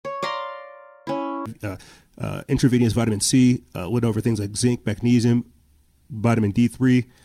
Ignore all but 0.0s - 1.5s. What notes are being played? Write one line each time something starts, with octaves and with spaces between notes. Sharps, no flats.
C#5
D5 F5 A#5 C6
C#4 E4